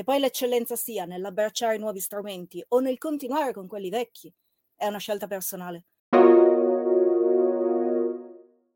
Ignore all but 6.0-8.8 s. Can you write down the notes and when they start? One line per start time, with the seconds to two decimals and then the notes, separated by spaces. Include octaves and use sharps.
6.13 B3 F4 F#4 A#4 C#5 D#5